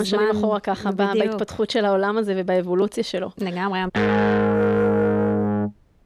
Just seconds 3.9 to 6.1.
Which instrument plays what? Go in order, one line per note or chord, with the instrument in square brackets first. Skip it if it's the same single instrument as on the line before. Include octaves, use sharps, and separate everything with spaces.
[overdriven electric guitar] G#2 [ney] A#4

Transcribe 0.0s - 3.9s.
זה שנים אחורה ככה, בדיוק. בהתפתחות של העולם הזה ובאבולוציה שלו. לגמרי, היום